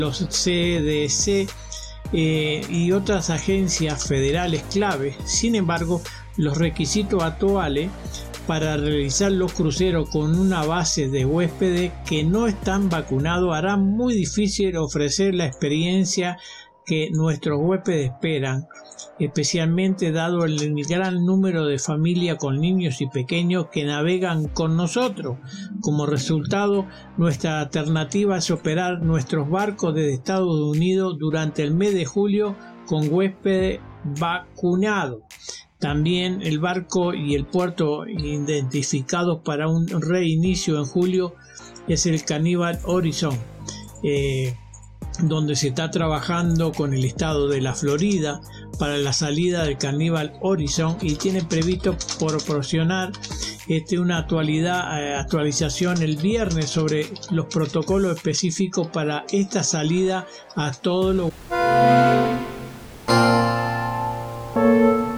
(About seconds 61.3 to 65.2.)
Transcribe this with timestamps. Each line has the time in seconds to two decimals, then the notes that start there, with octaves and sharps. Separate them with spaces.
61.51 C3 A3 B3 F4 B4 F5
63.08 A#2 C4 F4 A5
64.56 A#3 A4 C#5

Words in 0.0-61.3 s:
los CDC eh, y otras agencias federales clave. Sin embargo, los requisitos actuales para realizar los cruceros con una base de huéspedes que no están vacunados hará muy difícil ofrecer la experiencia que nuestros huéspedes esperan, especialmente dado el gran número de familias con niños y pequeños que navegan con nosotros. Como resultado, nuestra alternativa es operar nuestros barcos desde Estados Unidos durante el mes de julio con huéspedes vacunados. También el barco y el puerto identificados para un reinicio en julio es el Caníbal Horizon, eh, donde se está trabajando con el estado de la Florida para la salida del Caníbal Horizon y tiene previsto proporcionar este, una actualidad, eh, actualización el viernes sobre los protocolos específicos para esta salida a todos los